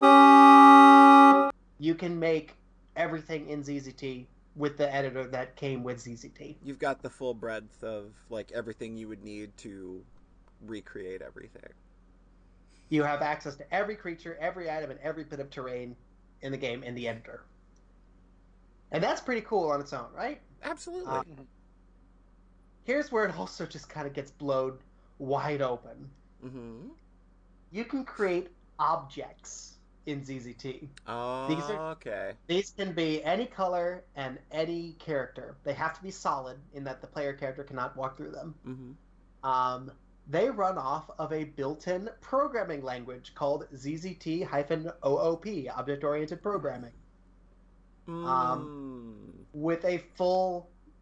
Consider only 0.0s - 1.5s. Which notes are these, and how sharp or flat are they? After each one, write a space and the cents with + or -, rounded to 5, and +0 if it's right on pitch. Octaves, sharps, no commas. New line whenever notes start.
C#4 +0 G4 +0 D#6 +0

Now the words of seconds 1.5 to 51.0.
You can make everything in ZZT with the editor that came with ZZT. You've got the full breadth of like everything you would need to recreate everything. You have access to every creature, every item, and every bit of terrain in the game in the editor. And that's pretty cool on its own, right? Absolutely. Uh, Here's where it also just kind of gets blown wide open. mm-hmm. You can create objects in ZZT. Oh, These are- okay. These can be any color and any character. They have to be solid in that the player character cannot walk through them. Mm-hmm. Um, they run off of a built-in programming language called ZZT-OOP, Object Oriented Programming, Um, with a full